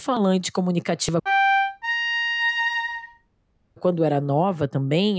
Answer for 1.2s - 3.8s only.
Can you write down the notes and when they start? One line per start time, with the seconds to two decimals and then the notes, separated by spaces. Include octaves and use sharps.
1.26 G5
1.84 A#5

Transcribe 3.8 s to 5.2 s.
quando era nova também.